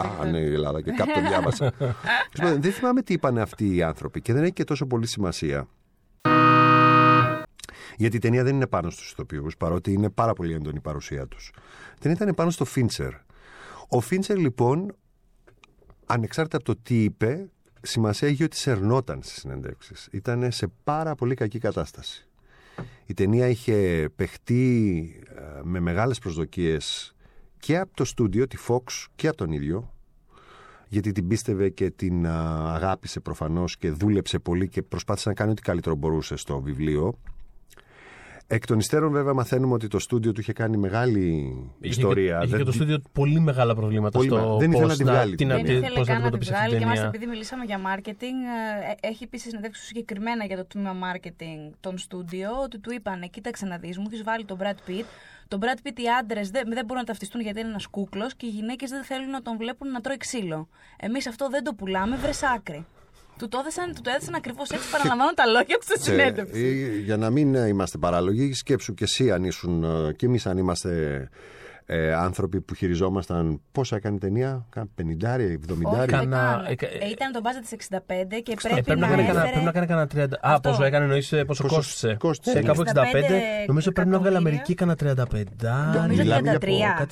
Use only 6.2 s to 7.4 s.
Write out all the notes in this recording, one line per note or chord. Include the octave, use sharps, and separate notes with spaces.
B2 D#3 D#4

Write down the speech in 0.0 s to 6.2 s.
Α, ναι, η Ελλάδα. Και κάπου το διάβασα. δεν θυμάμαι τι είπαν αυτοί οι άνθρωποι και δεν έχει και τόσο πολύ σημασία.